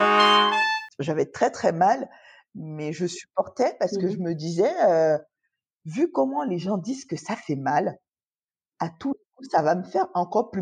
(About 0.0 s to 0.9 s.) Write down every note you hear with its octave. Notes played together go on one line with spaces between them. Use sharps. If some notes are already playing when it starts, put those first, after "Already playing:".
Already playing: G#3 D#4 F#4
C6
A5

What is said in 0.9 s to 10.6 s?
j'avais très très mal, mais je supportais parce que Mhm. je me disais, euh, vu comment les gens disent que ça fait mal, à tout coup, ça va me faire encore plus